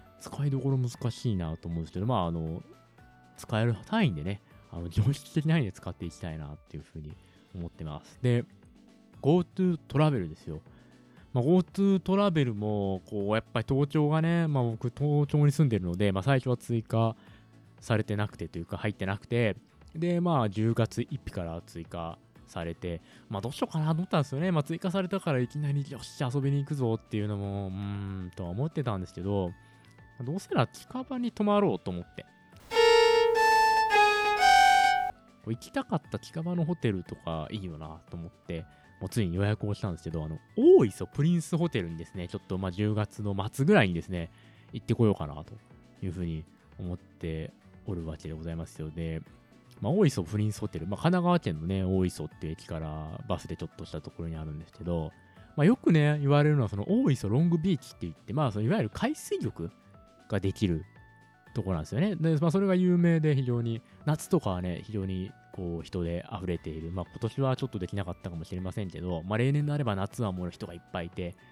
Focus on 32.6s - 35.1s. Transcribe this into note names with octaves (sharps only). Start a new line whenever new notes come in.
A4 A#4
A5
G#4 G#5
F#5 G5